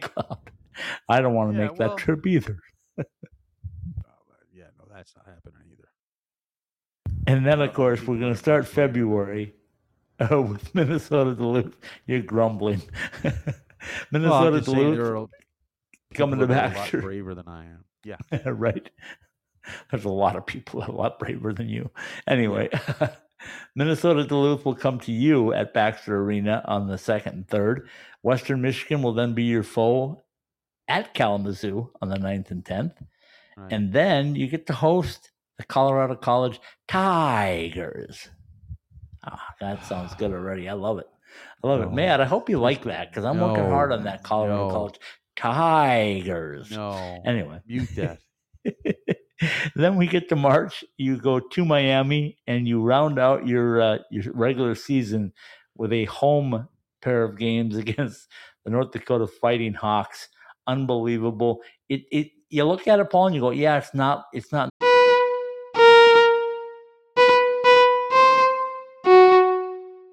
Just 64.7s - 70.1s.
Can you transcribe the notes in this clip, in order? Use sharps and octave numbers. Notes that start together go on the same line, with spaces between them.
B4
A#4
B4
B4
C5
F#4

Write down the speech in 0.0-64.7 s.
Cloud. I don't want to Yeah, make that trip either. Uh, yeah, no, that's not happening either. And then, of course, we're going to start February uh, with Minnesota Duluth. You're grumbling. Well, Minnesota saying Duluth coming to that a lot braver than I am. Yeah. right. There's a lot of people a lot braver than you. Anyway, Minnesota Duluth will come to you at Baxter Arena on the second and third. Western Michigan will then be your foe at Kalamazoo on the 9th and 10th. Right. And then you get to host the Colorado College Tigers. Ah, that sounds good already. I love it. I love it. No. Matt, I hope you like that because I'm working hard on that Colorado No. College Tigers. no. Anyway, Mute that. then we get to March. You go to Miami and you round out your uh, your regular season with a home pair of games against the North Dakota Fighting Hawks. Unbelievable! It it you look at it, Paul, and you go, yeah, it's not it's not